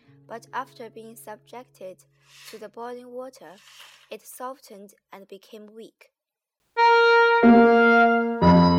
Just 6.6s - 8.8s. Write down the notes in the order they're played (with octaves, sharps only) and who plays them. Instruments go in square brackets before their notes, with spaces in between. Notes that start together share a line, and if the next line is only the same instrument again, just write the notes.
[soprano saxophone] A#4
[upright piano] A#3 [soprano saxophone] F5
[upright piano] F2 [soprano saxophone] B5